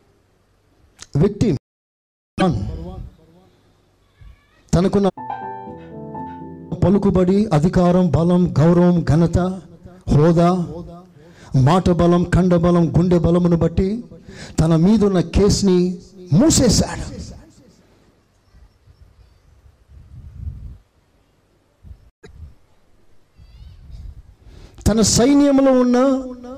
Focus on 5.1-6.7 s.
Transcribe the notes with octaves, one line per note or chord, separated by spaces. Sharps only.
B2 A5
G5
G3 A5
E2
D3 A3
F2 A5
E3 G3